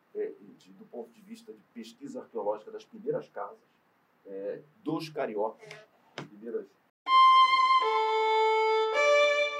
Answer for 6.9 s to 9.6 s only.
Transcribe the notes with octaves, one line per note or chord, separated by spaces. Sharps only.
C6
A4
D5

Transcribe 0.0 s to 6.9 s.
é, de do ponto de vista de pesquisa arqueológica das primeiras casas é, dos cariocas, das primeiras